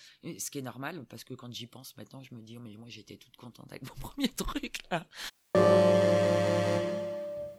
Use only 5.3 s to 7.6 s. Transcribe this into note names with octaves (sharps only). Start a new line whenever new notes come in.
G#2 F3 F#3 G#3 D5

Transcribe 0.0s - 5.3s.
ce qui est normal, parce que quand j'y pense maintenant, je me dis, oh, mais moi, j'étais toute contente avec mon premier truc, là.